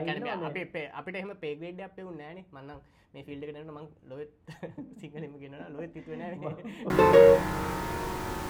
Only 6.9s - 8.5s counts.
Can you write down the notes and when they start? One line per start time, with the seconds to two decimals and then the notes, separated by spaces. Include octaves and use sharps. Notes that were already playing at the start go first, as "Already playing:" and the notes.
Already playing: F#1 F2 D#3 F#3
6.99 A4 C5
7.13 A#4 C#5